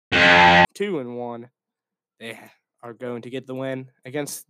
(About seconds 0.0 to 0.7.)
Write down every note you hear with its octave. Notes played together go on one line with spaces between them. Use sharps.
F2